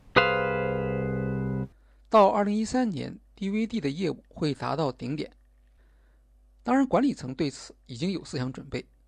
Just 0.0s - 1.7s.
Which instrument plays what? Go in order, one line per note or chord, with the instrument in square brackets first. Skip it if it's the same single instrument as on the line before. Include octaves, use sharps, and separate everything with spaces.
[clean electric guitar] C2 G#4 B4 C5 F5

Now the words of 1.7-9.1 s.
到二零一三年，DVD 的业务会达到顶点。当然，管理层对此已经有思想准备。